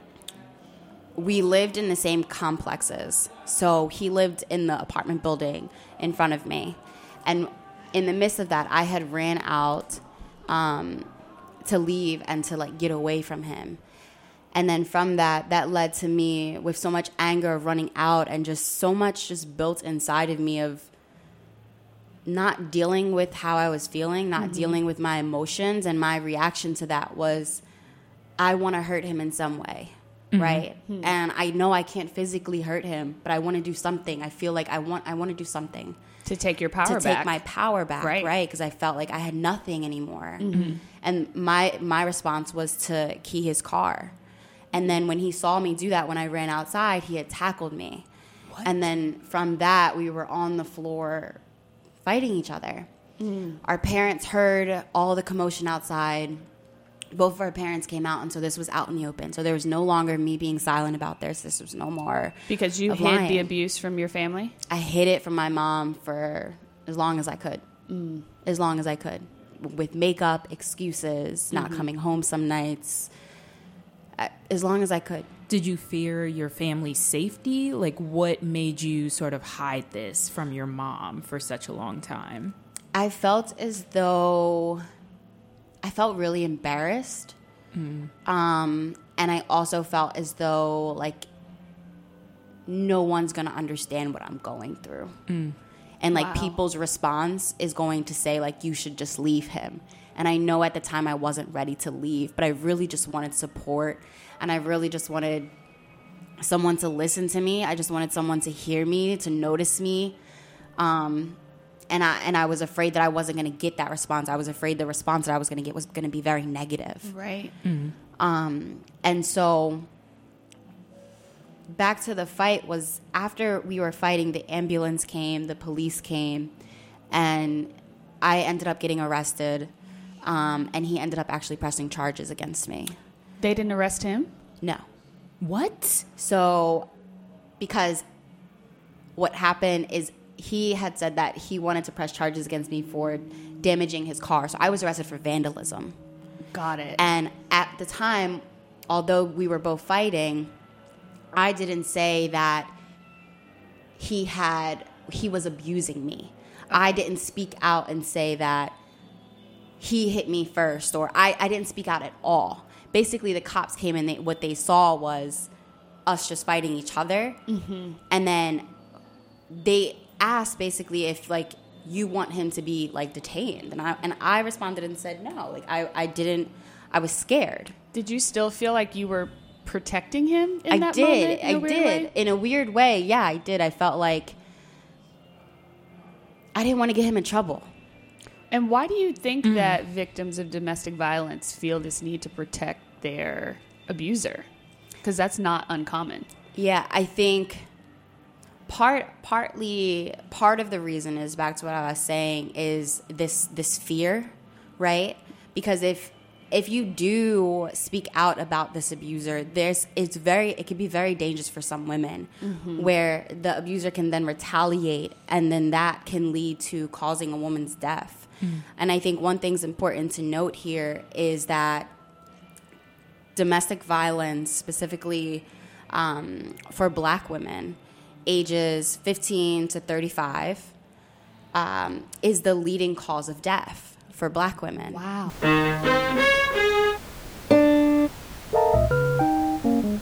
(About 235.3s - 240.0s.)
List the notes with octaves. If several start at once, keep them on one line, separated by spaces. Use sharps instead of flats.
D#3
C4
C#5
G#4
D4
A4 A#4 D#5 F5 A5 A#5
C2 A#2 D#5 E5
C#3 B4 F6
D#4 G5
A#3 C#4
G#3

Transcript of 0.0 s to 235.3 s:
we lived in the same complexes. So he lived in the apartment building in front of me. And in the midst of that, I had ran out um, to leave and to like get away from him. And then from that, that led to me with so much anger of running out and just so much just built inside of me of not dealing with how I was feeling, not mm-hmm. dealing with my emotions, and my reaction to that was, I want to hurt him in some way, mm-hmm. right? Hmm. And I know I can't physically hurt him, but I want to do something. I feel like I want, I want to do something To take your power to back. take my power back, Right. right? Because I felt like I had nothing anymore. Mm-hmm. And my my response was to key his car. And then when he saw me do that, when I ran outside, he had tackled me. What? And then from that, we were on the floor fighting each other. Mm. Our parents heard all the commotion outside. Both of our parents came out, and so this was out in the open. So there was no longer me being silent about this. This was no more because you hid the abuse from your family. I hid it from my mom for as long as I could. Mm. As long as I could. With makeup, excuses, not mm-hmm. coming home some nights. As long as I could. Did you fear your family's safety? Like, what made you sort of hide this from your mom for such a long time? I felt as though I felt really embarrassed. Um, and I also felt as though like no one's gonna understand what I'm going through. And like Wow. people's response is going to say like you should just leave him. And I know at the time I wasn't ready to leave, but I really just wanted support and I really just wanted someone to listen to me. I just wanted someone to hear me, to notice me. Um, and I and I was afraid that I wasn't going to get that response. I was afraid the response that I was going to get was going to be very negative. Right. Um, and so back to the fight was after we were fighting, the ambulance came, the police came, and I ended up getting arrested. Um, and he ended up actually pressing charges against me. They didn't arrest him. No. What? So, because what happened is he had said that he wanted to press charges against me for damaging his car. So I was arrested for vandalism. Got it. And at the time, although we were both fighting, I didn't say that he had he was abusing me. I didn't speak out and say that he hit me first or I, I didn't speak out at all. Basically the cops came and they, what they saw was us just fighting each other. Mm-hmm. And then they asked basically if like you want him to be like detained and I and I responded and said no. Like I, I didn't I was scared. Did you still feel like you were protecting him in I that did. moment? I a weird did. In a weird way, yeah, I did. I felt like I didn't want to get him in trouble. And why do you think mm-hmm. that victims of domestic violence feel this need to protect their abuser? Because that's not uncommon. Yeah, I think part partly part of the reason is back to what I was saying is this this fear, right? Because if if you do speak out about this abuser, there's it's very it can be very dangerous for some women where the abuser can then retaliate and then that can lead to causing a woman's death. And I think one thing's important to note here is that domestic violence, specifically um, for black women, ages 15 to 35, um, is the leading cause of death for black women. Wow.